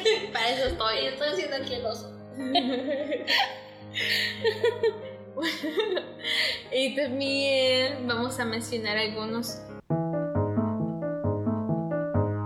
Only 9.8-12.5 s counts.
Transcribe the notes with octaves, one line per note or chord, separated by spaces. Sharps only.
E3
D4
G#2
A3
E3
D4
G#2
A3
E3
D4
G#2